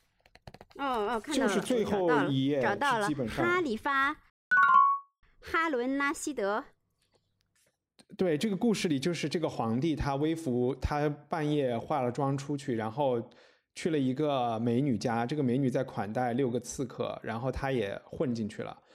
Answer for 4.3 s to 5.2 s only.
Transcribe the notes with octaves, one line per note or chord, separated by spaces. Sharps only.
F#6
C#6
F6
C6
C#6